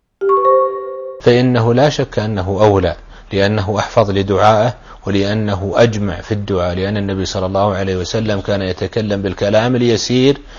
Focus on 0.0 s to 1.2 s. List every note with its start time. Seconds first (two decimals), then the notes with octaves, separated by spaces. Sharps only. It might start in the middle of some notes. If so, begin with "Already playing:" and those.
0.21 G4
0.29 C#6
0.37 B4
0.45 C5